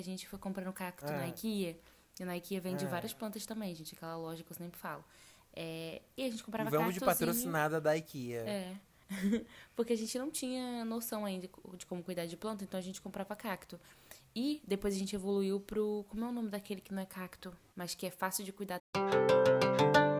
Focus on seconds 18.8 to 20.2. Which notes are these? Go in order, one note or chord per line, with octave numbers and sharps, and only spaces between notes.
G3 G4
C3 A4
G3 C5
C3
G3
D3
D4 D5